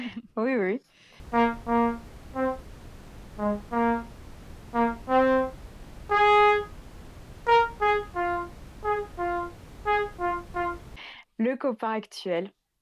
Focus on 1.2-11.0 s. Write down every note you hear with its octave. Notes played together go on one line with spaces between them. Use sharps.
A#3
A#3
C4
G#3
A#3
A#3
C4
G#4
A#4
G#4
F4
G#4
F4
G#4
F4
F4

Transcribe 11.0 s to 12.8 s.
Le copain actuel.